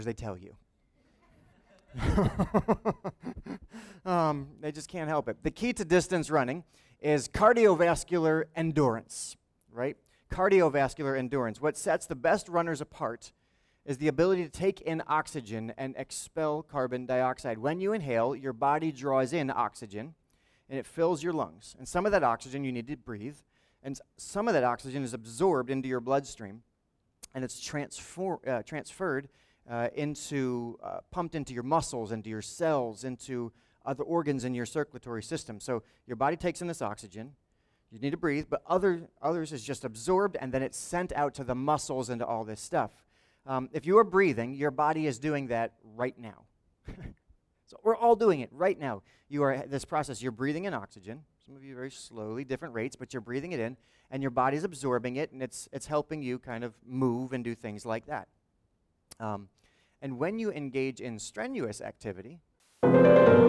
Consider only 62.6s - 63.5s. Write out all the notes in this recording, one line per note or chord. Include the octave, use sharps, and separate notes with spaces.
C3 F3 G#3 B3 B4
C5
D5
C5
B2 F#3 B3 A#4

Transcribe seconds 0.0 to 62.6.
they tell you. um, they just can't help it. The key to distance running is cardiovascular endurance, right? Cardiovascular endurance. What sets the best runners apart is the ability to take in oxygen and expel carbon dioxide. When you inhale, your body draws in oxygen and it fills your lungs. And some of that oxygen you need to breathe, and some of that oxygen is absorbed into your bloodstream and it's transfer, uh, transferred uh, into, uh, pumped into your muscles, into your cells, into other organs in your circulatory system. So your body takes in this oxygen. You need to breathe, but other, others is just absorbed and then it's sent out to the muscles and to all this stuff. Um, if you are breathing, your body is doing that right now. so we're all doing it right now. You are this process. You're breathing in oxygen. Some of you very slowly, different rates, but you're breathing it in, and your body's absorbing it, and it's it's helping you kind of move and do things like that. Um, and when you engage in strenuous activity,